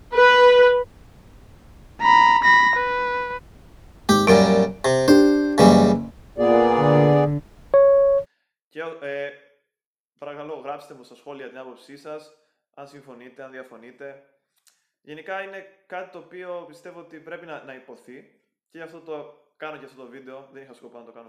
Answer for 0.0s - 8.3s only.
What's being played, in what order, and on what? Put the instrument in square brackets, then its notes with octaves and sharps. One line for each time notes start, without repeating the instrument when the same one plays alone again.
[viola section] B4
[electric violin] A#5 B5
B5 A#6
B4
[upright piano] G#1 [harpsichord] G4
[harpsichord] F#2 A#2 G3 [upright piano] D7
[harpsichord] C3
[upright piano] D4 G4 [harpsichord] C5
[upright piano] F#1 E5 [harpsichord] C#3 E3 G3
[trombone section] A#2 [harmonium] B3 G#4 D5
[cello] D3
[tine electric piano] C#5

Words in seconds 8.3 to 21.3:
Και ε, παρακαλώ γράψτε μου στα σχόλια την άποψή σας, αν συμφωνείτε, αν διαφωνείτε. Γενικά είναι κάτι το οποίο πιστεύω ότι πρέπει να, να υποθεί και γι' αυτό το κάνω και αυτό το βίντεο, δεν είχα σκοπό να το κάνω